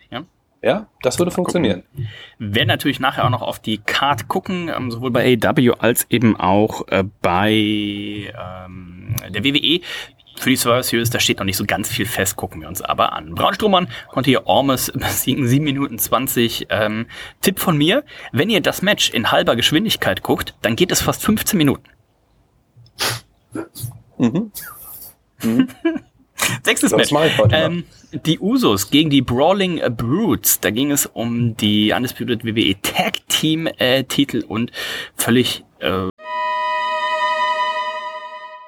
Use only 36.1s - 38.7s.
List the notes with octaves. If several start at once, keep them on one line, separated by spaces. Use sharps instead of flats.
D#5 B5